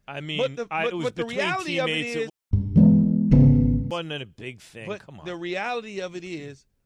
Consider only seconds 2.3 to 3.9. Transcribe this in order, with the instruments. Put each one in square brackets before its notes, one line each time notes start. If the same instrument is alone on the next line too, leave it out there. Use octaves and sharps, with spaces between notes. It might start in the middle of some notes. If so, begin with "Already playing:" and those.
[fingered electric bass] G2
E3 G#3 B3
G#1 C#3 B3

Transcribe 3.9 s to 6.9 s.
wasn't a big thing. Come on. the reality of it is,